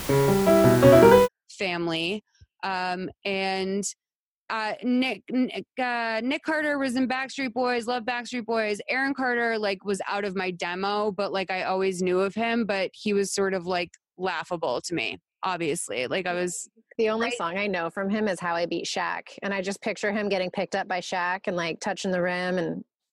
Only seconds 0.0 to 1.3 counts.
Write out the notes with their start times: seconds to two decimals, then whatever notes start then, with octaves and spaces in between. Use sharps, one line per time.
0.09 C#3
0.28 G3
0.47 G3 E4
0.64 B2
0.82 B2 C#4
0.92 E4
1.02 G3 A#4
1.11 B4